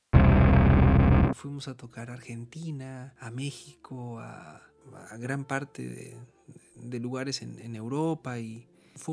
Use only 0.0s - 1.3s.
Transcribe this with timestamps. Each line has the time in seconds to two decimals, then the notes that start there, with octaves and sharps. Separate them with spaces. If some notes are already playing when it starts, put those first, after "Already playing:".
0.14 E1 C2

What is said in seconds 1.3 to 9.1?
fuimos a tocar a Argentina, a México, a, gran parte de, lugares en, Europa y fue